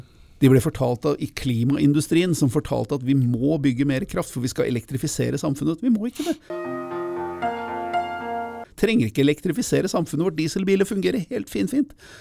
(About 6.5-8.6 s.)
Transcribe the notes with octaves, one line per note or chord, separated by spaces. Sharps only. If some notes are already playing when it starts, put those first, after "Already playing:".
Already playing: F3 D#5
C3
F3
F2
A#3 F5
F2
F2 F5
A#3